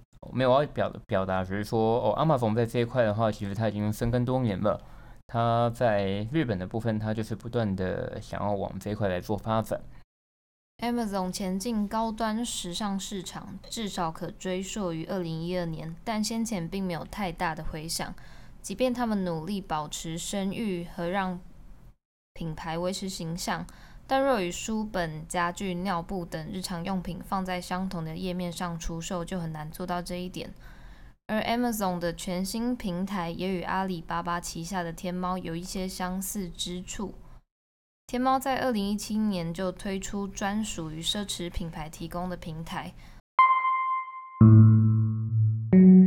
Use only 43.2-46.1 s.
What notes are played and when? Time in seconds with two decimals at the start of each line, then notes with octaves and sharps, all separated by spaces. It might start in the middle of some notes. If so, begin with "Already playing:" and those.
43.39 C6
44.41 A2
45.73 F#3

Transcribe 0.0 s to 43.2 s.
没有要表表达，只是说哦，Amazon 在这一块的话，其实它已经深耕多年了。它在日本的部分，它就是不断的想要往这一块来做发展。Amazon 前进高端时尚市场，至少可追溯于二零一二年，但先前并没有太大的回响。即便他们努力保持声誉和让品牌维持形象。但若与书本、家具、尿布等日常用品放在相同的页面上出售，就很难做到这一点。而 Amazon 的全新平台也与阿里巴巴旗下的天猫有一些相似之处。天猫在二零一七年就推出专属于奢侈品牌提供的平台，